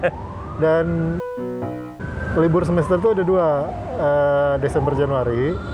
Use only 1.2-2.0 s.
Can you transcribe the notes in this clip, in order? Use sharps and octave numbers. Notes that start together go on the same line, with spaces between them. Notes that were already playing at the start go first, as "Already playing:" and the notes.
Already playing: B4
B2 F#3
B1